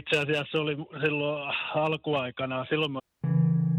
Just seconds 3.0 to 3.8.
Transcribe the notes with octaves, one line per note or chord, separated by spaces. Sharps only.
C#3 E3